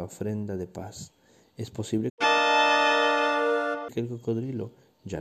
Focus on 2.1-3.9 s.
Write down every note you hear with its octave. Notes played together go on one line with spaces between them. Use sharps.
D4 A#4 D#5 F5 A5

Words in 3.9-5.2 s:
que el cocodrilo ya